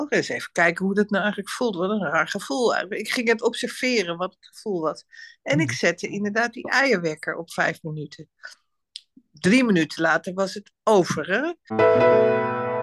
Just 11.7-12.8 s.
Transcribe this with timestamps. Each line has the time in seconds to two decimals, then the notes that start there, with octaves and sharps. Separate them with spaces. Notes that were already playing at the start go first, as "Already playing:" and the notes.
Already playing: A2
11.79 A3 B4 E5
11.95 B2
12.00 B4 E5
12.11 A3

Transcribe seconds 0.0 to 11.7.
Oh, eens even kijken hoe dat nou eigenlijk voelt. Wat een raar gevoel. Ik ging het observeren wat het gevoel was. En ik Mhm. zette inderdaad die eierwekker op vijf minuten. Drie minuten later was het over. Hè?